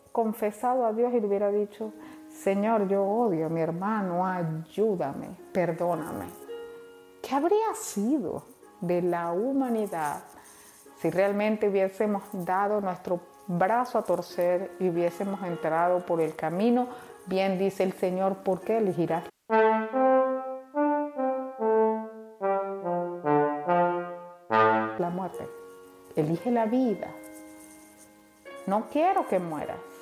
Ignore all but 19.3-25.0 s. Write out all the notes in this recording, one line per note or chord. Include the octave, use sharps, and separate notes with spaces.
A3
C4
D4
C4
A3
G3
F3
D3
F3
A2